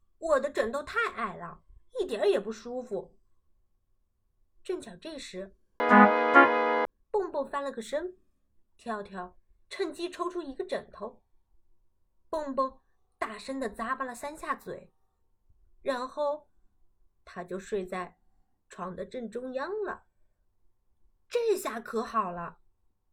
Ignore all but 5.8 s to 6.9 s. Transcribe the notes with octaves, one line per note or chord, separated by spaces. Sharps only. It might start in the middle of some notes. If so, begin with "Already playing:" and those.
Already playing: A#3 D#4 G#4 B4
G#3 B3
C#4 F4